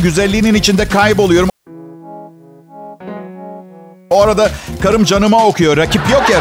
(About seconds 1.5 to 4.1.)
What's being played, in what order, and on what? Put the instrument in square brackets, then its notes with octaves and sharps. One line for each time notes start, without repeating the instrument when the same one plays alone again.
[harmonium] C#3 [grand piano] E3
[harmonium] G#3 C#4
C#3
G#3 C#4
[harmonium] E3 [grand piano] F#3
[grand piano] G#3
F#3
[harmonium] G#3 C#4
E3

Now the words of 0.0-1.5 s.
Güzelliğinin içinde kayboluyorum.